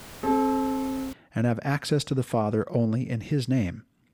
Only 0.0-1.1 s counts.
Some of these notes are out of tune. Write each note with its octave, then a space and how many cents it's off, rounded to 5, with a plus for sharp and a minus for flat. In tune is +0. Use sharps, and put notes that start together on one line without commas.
C4 +25 A4 -30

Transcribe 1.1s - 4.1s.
and have access to the Father only in his name.